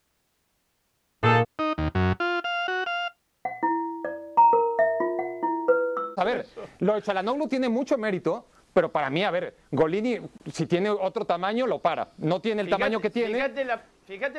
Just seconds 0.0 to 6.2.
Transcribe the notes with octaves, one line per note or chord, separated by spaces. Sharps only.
A#2 D#4 G#4 A4
D#4
D#2
F#2
F4
F5
F#4
F5
F#5
E4
D5
A#5
A#4
E5
F4
F#5
E4
B4
E6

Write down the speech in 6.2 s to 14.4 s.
A ver, lo de Chalanoglu tiene mucho mérito, pero para mí, a ver, Golini, si tiene otro tamaño, lo para. No tiene el tamaño que tiene. Fíjate la, fíjate